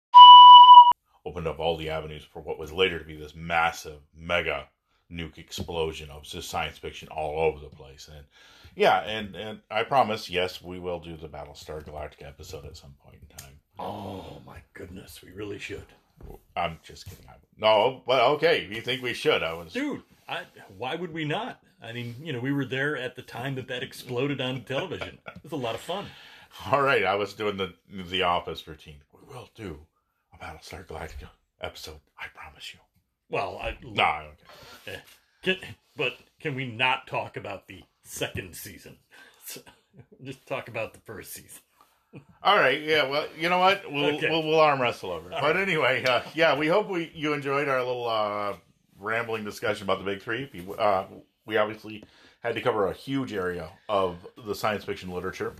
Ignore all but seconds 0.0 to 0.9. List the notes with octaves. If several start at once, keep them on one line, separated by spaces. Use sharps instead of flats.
B5